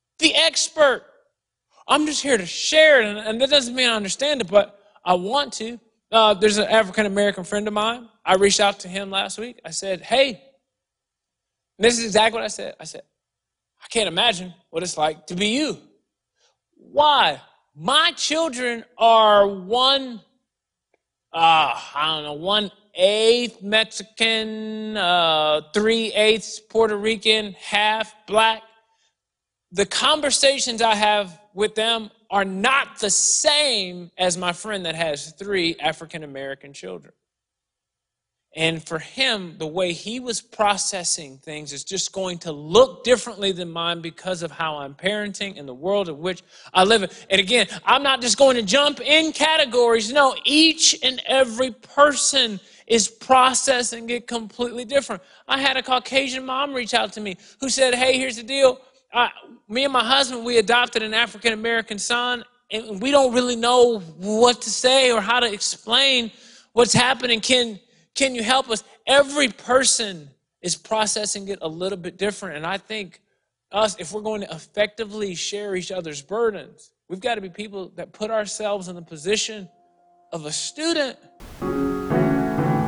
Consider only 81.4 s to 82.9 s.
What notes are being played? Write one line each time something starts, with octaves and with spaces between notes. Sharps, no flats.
F#3 C#4 G#4
E3 A3 C#4 F#4
A2 E3 A3